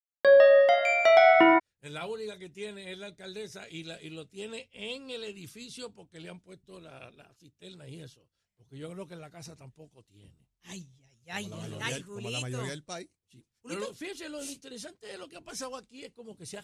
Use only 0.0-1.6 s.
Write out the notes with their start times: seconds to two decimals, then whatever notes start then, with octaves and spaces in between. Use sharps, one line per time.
0.25 C#5
0.40 D#5
0.69 F5
0.85 D7
1.05 E5
1.17 F#5
1.41 E4